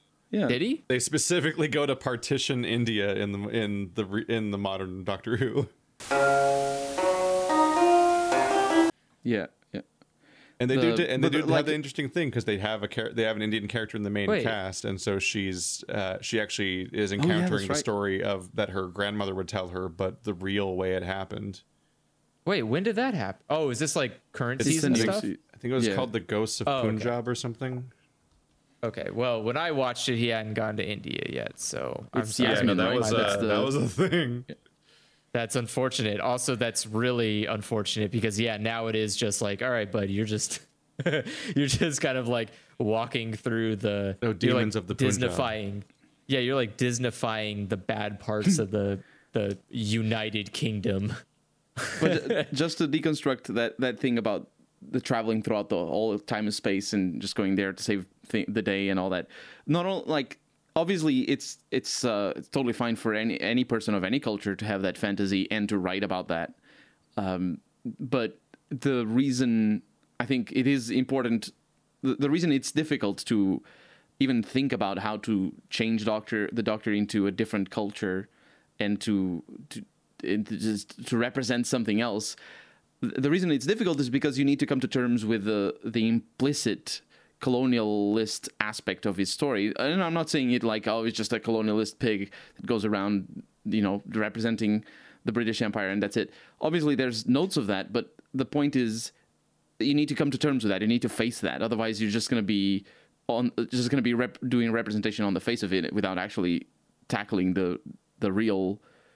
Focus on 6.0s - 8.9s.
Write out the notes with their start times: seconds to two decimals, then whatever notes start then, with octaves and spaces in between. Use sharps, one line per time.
6.11 C#3
6.98 F#3
7.49 D#4
7.76 F4
8.32 C3
8.51 G4
8.70 E4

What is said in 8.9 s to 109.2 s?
Yeah. Yeah. and they The- do and they do the- like- have the interesting thing because they have a char- they have an Indian character in the main Wait. cast, and so she's uh, she actually is Oh, yeah, encountering the right. story of that her grandmother would tell her, but the real way it happened. Wait, when did that happen? Oh, is this like current It's season stuff? se- I think it was Yeah. called the Ghosts of Oh, okay. Punjab or something. Okay, well, when I watched it, he hadn't gone to India yet, so I'm It's sorry. Yasmin, right? was That's uh, the- that was a thing. That's unfortunate. Also, that's really unfortunate because yeah, now it is just like, all right, bud, you're just you're just kind of like walking through the Oh, you're, demons like, of the Punjab. Disneyfying. Yeah, you're like Disneyfying the bad parts of the the United Kingdom. but uh, just to deconstruct that that thing about the traveling throughout the whole time and space and just going there to save th- the day and all that not all like obviously it's it's uh it's totally fine for any any person of any culture to have that fantasy and to write about that. Um but the reason i think it is important the, the reason it's difficult to even think about how to change doctor the doctor into a different culture and to to, just to represent something else. The reason it's difficult is because you need to come to terms with the the implicit colonialist aspect of his story. And I'm not saying it like oh, it's just a colonialist pig that goes around, you know, representing the British Empire and that's it. Obviously, there's notes of that, but the point is, you need to come to terms with that. You need to face that. Otherwise, you're just going to be on just going to be rep- doing representation on the face of it without actually tackling the the real